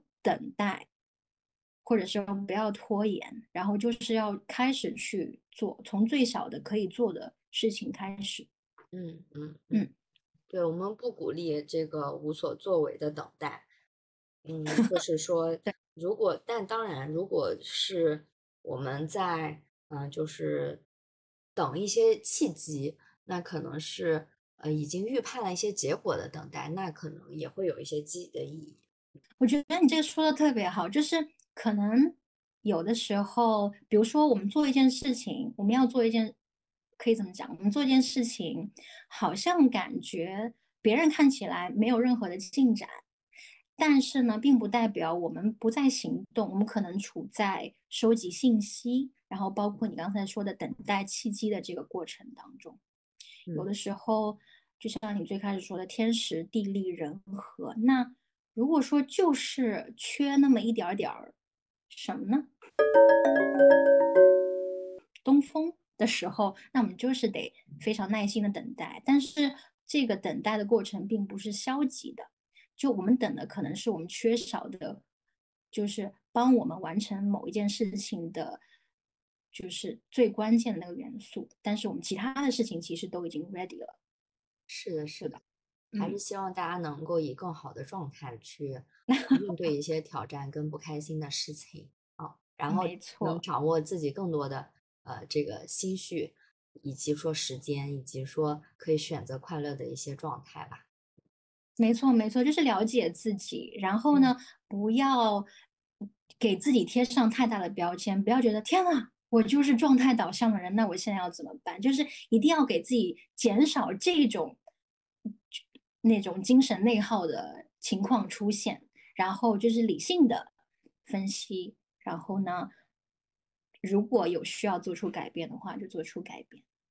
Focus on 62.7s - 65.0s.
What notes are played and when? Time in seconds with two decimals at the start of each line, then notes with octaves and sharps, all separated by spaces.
62.79 A4 D5
62.94 E4 C#5
63.09 E4 D5
63.25 C#4 E5
63.36 G4 D5
63.55 C#4 C#5
63.70 E4 D5
63.86 C#5
64.00 E4
64.15 F#4 C#5